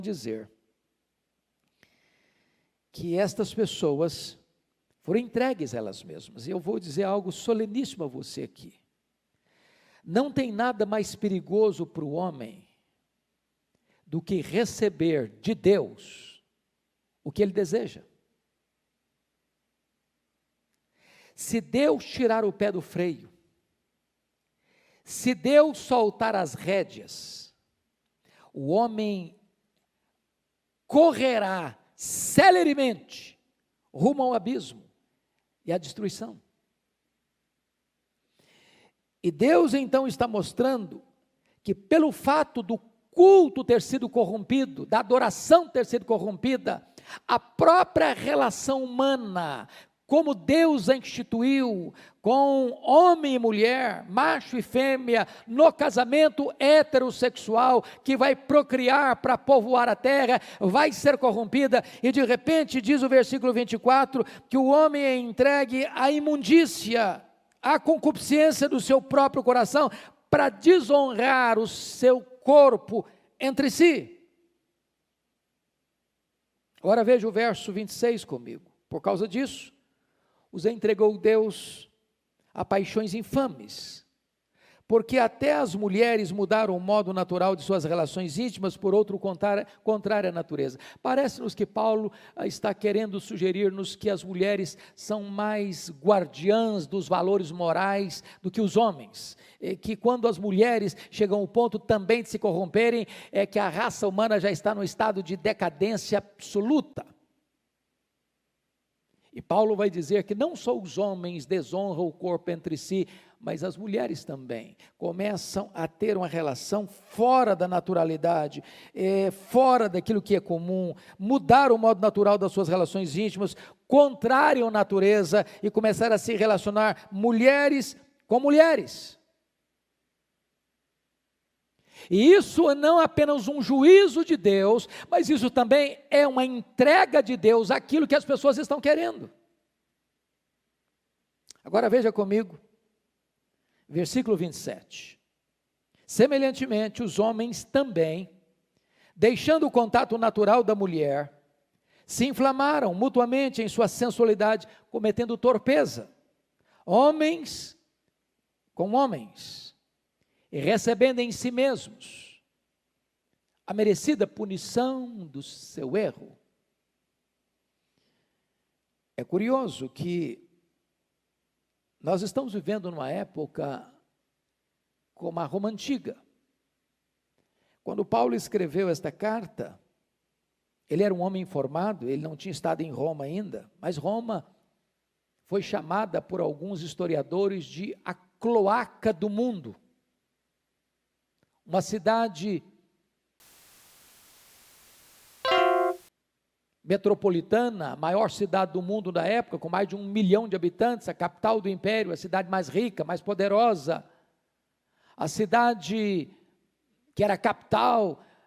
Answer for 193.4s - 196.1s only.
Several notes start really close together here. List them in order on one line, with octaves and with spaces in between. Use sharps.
C5 E5 F#4 F5 F4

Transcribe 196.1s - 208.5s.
metropolitana, a maior cidade do mundo da época, com mais de um milhão de habitantes, a capital do império, a cidade mais rica, mais poderosa, a cidade que era a capital,